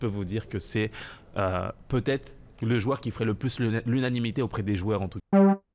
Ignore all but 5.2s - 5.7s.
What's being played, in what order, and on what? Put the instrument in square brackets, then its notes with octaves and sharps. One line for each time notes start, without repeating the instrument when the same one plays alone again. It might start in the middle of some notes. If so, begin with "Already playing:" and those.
[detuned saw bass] G3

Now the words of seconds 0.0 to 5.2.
peux vous dire que c'est euh, peut-être le joueur qui ferait le plus l'una- l'unanimité auprès des joueurs en tout